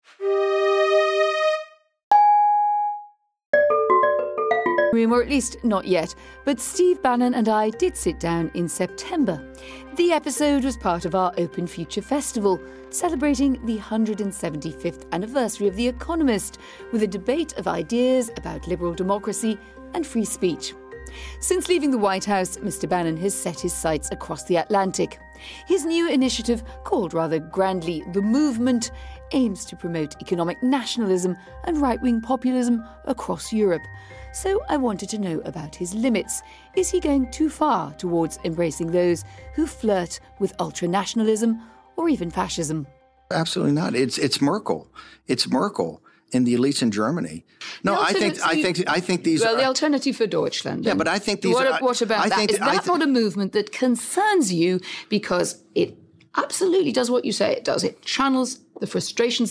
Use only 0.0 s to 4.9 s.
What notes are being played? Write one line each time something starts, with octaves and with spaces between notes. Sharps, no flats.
G4 D#5
G#5
D5
A4
F#4
D5
B4
A4
F5
F4
D5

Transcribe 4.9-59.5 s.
room, or at least not yet, but Steve Bannon and I did sit down in September. The episode was part of our Open Future Festival, celebrating the 175th anniversary of The Economist, with a debate of ideas about liberal democracy and free speech. Since leaving the White House, Mr. Bannon has set his sights across the Atlantic. His new initiative, called rather grandly The Movement, aims to promote economic nationalism and right wing populism across Europe. So I wanted to know about his limits. Is he going too far towards embracing those who flirt with ultranationalism or even fascism? Absolutely not. It's it's Merkel. It's Merkel in the elites in Germany. No, I think I think I think these. Well, are, the Alternative for Deutschland. Yeah, but I think these. What, are, what about I that? think Is that- th- not a movement that concerns you because it absolutely does what you say it does? It channels the frustrations